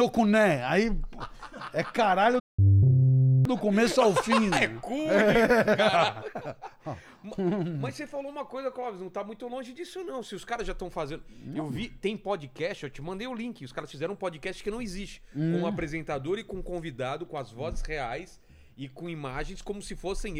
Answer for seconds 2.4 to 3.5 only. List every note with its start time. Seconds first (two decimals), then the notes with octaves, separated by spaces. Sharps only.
2.58 G2
2.82 C3